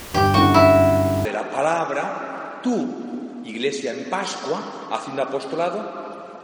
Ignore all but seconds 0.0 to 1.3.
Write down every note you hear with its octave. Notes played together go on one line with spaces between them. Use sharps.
G1 G4
F#2 D3 A3 E4 F#4
E4